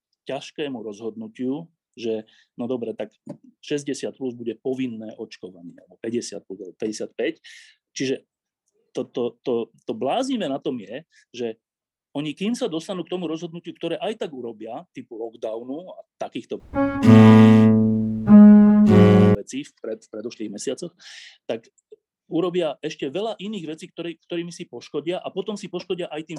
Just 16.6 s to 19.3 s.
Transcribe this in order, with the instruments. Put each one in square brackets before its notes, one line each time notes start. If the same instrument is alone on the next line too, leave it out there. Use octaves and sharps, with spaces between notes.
[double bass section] C#4
[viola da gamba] A2 [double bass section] B3
[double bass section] G#3
[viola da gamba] G#2 [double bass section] F#3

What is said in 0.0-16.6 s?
ťažkému rozhodnutiu, že no dobre, tak 60 plus bude povinné očkovanie, alebo 50 plus, alebo 55. Čiže to, to, to, to bláznivé na tom je, že oni kým sa dostanú k tomu rozhodnutiu, ktoré aj tak urobia, typu lockdownu a takýchto